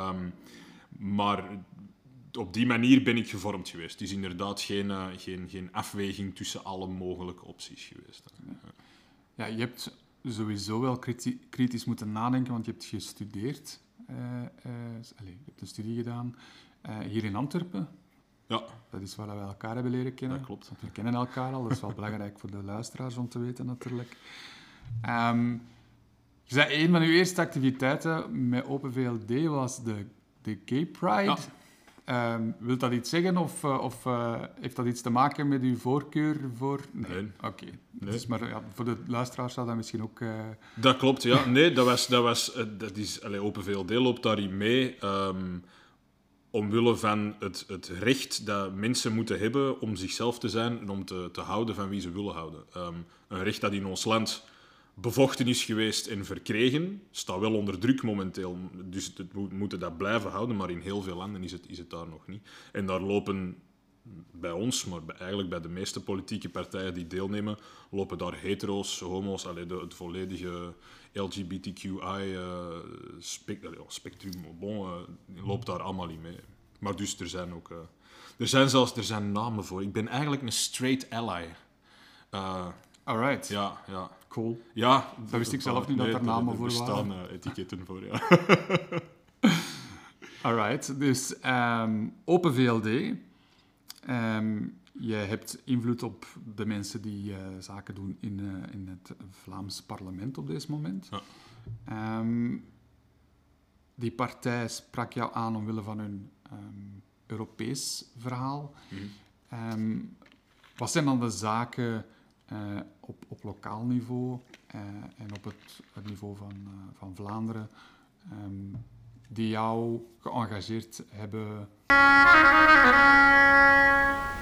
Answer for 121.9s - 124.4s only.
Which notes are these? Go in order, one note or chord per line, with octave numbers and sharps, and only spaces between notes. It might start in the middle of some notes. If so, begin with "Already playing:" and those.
Already playing: C#4
F4
D#4
C#4
D#4
D#4
C#4
B3
C#4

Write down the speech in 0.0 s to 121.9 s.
Um, maar op die manier ben ik gevormd geweest. Het is inderdaad geen, uh, geen, geen afweging tussen alle mogelijke opties geweest. Ja, je hebt sowieso wel kritisch moeten nadenken, want je hebt gestudeerd. Uh, uh, allez, je hebt een studie gedaan uh, hier in Antwerpen. Ja. Dat is waar we elkaar hebben leren kennen. Dat klopt. we kennen elkaar al, dat is wel belangrijk voor de luisteraars om te weten natuurlijk. Um, je zei, een van uw eerste activiteiten met Open VLD was de, de Gay Pride. Um, wilt dat iets zeggen of, uh, of uh, heeft dat iets te maken met uw voorkeur voor... Nee. nee. Oké. Okay. Nee. Dus, maar ja, voor de luisteraars zou dat misschien ook... Uh... Dat klopt, ja. Nee, dat was... Dat was dat is, allez, Open VLD loopt daarin mee. Um, omwille van het, het recht dat mensen moeten hebben om zichzelf te zijn en om te, te houden van wie ze willen houden. Um, een recht dat in ons land bevochten is geweest en verkregen, staat wel onder druk momenteel. Dus we moeten dat blijven houden, maar in heel veel landen is het, is het daar nog niet. En daar lopen bij ons, maar eigenlijk bij de meeste politieke partijen die deelnemen, lopen daar hetero's, homo's, allee, de, het volledige LGBTQI uh, spectrum, bon, uh, loopt daar allemaal in mee. Maar dus er zijn ook... Uh, er zijn zelfs er zijn namen voor. Ik ben eigenlijk een straight ally. Alright. Ja, ja. Cool. Ja. Dat wist ik zelf niet dat er namen voor waren. Er bestaan etiketten voor, ja. Alright. Dus um, Open VLD... Um, je hebt invloed op de mensen die uh, zaken doen in, uh, in het Vlaams parlement op dit moment. Ja. Um, die partij sprak jou aan omwille van hun Europees verhaal. Mm. wat zijn dan de zaken uh, op, op lokaal niveau en op het, het niveau van, van Vlaanderen die jou geëngageerd hebben